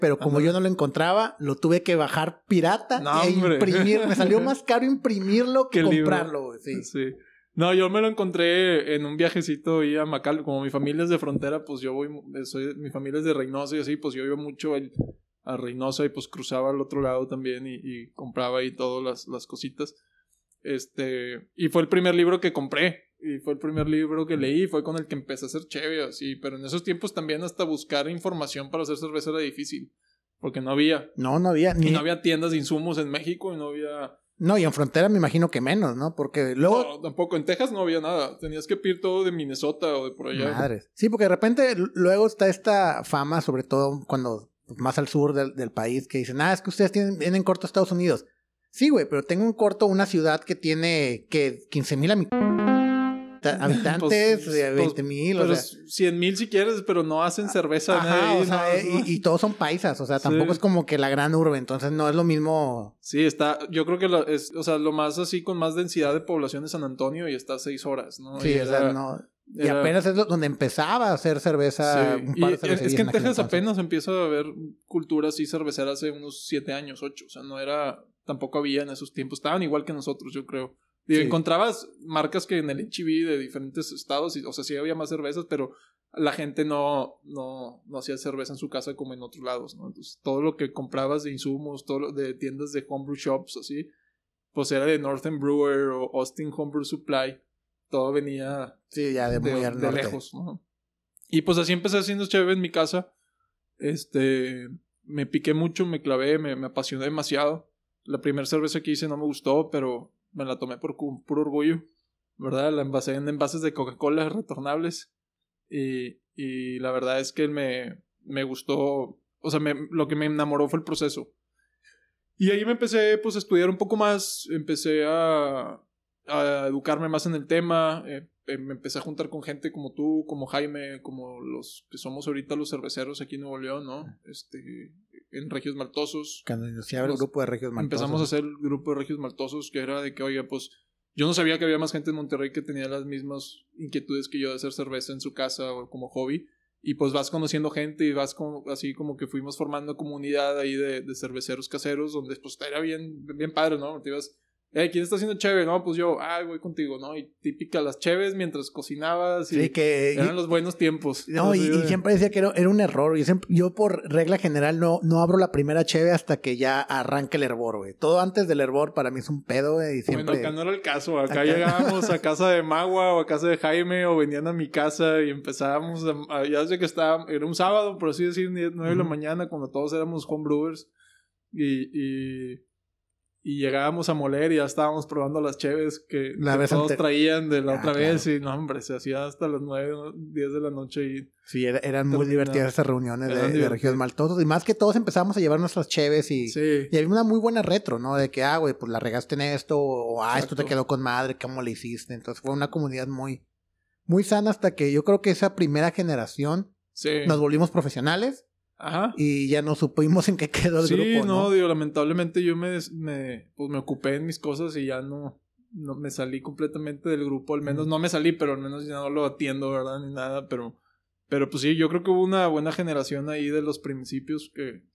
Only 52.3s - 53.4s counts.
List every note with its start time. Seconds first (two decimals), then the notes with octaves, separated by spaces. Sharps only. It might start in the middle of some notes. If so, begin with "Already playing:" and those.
52.32 B3
52.41 G#3
52.50 F4
52.58 G#3
52.67 C4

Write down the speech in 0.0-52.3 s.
pero como Ajá. yo no lo encontraba, lo tuve que bajar pirata No, e hombre. imprimir. Me salió más caro imprimirlo que comprarlo, sí. Sí. No, yo me lo encontré en un viajecito ahí a Macal. Como mi familia es de frontera, pues yo voy, soy, mi familia es de Reynosa y así, pues yo iba mucho al- a Reynosa y pues cruzaba al otro lado también y, y compraba ahí todas las, las cositas. Este, y fue el primer libro que compré. Y fue el primer libro que leí, fue con el que empecé a hacer chévere, así. Pero en esos tiempos también hasta buscar información para hacer cerveza era difícil. Porque no había. No, no había ni. Y no había tiendas de insumos en México y no había... No, y en frontera me imagino que menos, ¿no? Porque luego. No, tampoco. En Texas no había nada. Tenías que pedir todo de Minnesota o de por allá. Madres. Sí, porque de repente luego está esta fama, sobre todo cuando pues, más al sur del, del país, que dicen, ah, es que ustedes tienen, vienen corto a Estados Unidos. Sí, güey, pero tengo un corto una ciudad que tiene que 15 mil